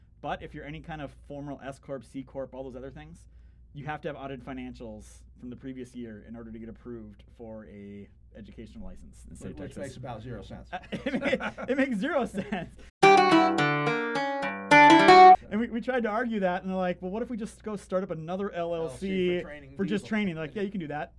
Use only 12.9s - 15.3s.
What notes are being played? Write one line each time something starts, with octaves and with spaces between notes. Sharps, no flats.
G2 G4
F#4
G2 E4
D3
A#3
C#4
G2
D3 D4
E4
G3
F#4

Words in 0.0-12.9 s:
But if you're any kind of formal S corp, C corp, all those other things, you have to have audited financials from the previous year in order to get approved for a educational license in the state of Which Texas. makes about zero sense. it, it makes zero sense.